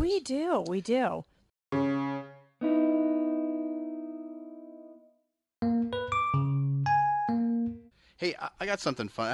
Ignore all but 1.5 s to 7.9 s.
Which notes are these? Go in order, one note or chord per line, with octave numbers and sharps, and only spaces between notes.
C#3
B3 D#4 E4
A#3
B4
D6
C#3
G#5
A#3